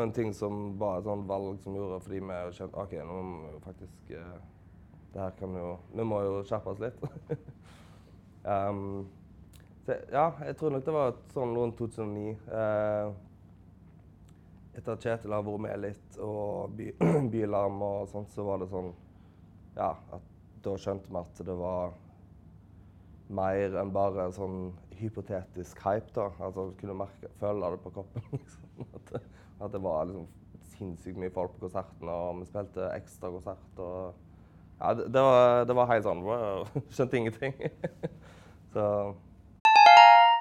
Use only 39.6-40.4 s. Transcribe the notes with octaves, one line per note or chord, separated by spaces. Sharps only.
A5
G#5
F5
A#5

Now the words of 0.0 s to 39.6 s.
jo en ting som var et sånt valg som gjorde fordi vi kjente OK, nå må vi jo faktisk uh, Det her kan jo Vi må jo skjerpe oss litt. um, så, ja, jeg tror nok det var sånn rundt 2009. Uh, etter at Kjetil har vært med litt, og by, Bylarm og sånt, så var det sånn Ja, at da skjønte vi at det var mer enn bare en sånn hypotetisk hype. da. Altså kunne merke, føle det på kroppen. Liksom. At, det, at, det var liksom sinnssykt mye folk på konserten, og vi spilte ekstra konsert. og ja, det, det, var, det var helt sånn Skjønte ingenting. så